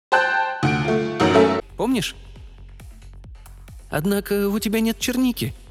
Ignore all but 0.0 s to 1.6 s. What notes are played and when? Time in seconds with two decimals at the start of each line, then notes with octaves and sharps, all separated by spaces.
0.12 C5 G5 A5 F#6 G6
0.63 D2 F#5 D7
0.85 A3 F4
1.20 A1 F#2 D#3 F#3
1.33 F#3 A3 C#4 A4 A#4 E5